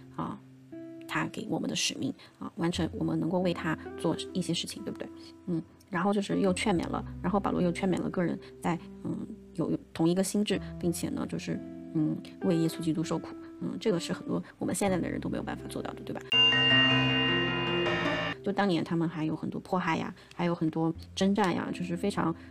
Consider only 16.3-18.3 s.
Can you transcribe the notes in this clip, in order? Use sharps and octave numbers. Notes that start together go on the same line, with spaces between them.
C2 F7
C2 A#6
C3 A#6
C2 D#7
C2
F3
F3
F3
A1
D4